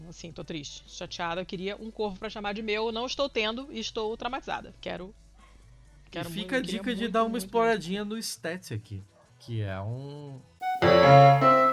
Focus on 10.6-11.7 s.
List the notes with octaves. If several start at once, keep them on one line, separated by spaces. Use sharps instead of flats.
F#5
F2 A4 C#5 D5
C#3 F5
C4 E5 E6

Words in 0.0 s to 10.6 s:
assim, tô triste, chateada. Eu queria um corvo para chamar de meu, não estou tendo e estou traumatizada. Quero. quero e fica muito, a dica de muito, dar uma muito, exploradinha no Stats aqui, que é um,